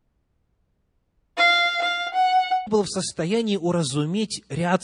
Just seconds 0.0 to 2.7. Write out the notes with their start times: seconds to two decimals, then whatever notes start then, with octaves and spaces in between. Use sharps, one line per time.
1.37 F5
1.81 F5
2.14 F#5